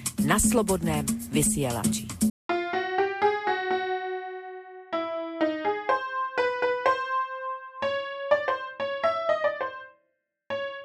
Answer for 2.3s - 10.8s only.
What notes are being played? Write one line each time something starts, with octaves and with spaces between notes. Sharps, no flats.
F4
F#4
G4
G#4
F#4
F#4
E4
D#4
G#4
C5
B4
B4
C5
C#5
D5
C5
C#5
E5
D#5
D5
C5
C#5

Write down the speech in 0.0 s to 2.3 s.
na Slobodném vysielači.